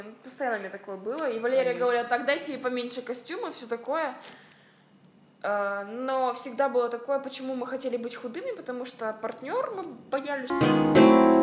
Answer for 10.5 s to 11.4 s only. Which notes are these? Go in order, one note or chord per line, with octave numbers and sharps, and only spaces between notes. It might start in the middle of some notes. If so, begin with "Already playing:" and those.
Already playing: C#4 F4
D#3 G#3 B3
F#3 A3 C4 E4